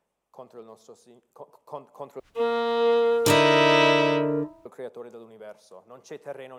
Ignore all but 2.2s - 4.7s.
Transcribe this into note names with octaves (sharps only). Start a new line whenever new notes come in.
A#3 A#4
D3 D#4 E4 D5 D#5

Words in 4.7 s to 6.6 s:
il creatore dell'universo. Non c'è terreno